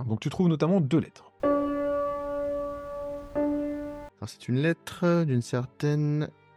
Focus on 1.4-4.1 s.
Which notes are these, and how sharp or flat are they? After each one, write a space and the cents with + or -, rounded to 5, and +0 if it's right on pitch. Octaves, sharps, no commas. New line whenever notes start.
D4 -40
D4 -10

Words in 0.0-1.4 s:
Donc tu trouves notamment deux lettres.